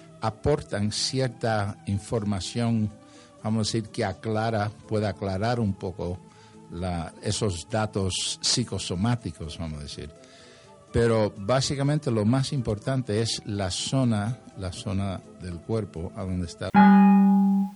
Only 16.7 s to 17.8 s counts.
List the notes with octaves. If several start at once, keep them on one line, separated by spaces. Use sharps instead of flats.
G3 G#5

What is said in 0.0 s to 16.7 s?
aportan cierta información vamos a decir, que aclara, puede aclarar un poco esos datos psicosomáticos, vamos a decir. Pero básicamente lo más importante es la zona, la zona del cuerpo a donde está